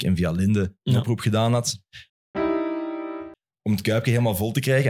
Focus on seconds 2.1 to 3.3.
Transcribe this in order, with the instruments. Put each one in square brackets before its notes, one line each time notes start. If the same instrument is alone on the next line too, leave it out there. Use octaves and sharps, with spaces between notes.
[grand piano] G3 D#4 E4 G4